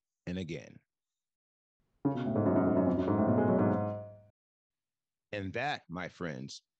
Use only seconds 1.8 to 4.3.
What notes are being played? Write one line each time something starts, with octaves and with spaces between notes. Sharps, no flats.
C#3
B2
A2
G#2
F#2
F#2
G#2
F#2
F2
F#2
G#2
A2
B2
G#3
F#3
G#2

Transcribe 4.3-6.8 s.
And that, my friends,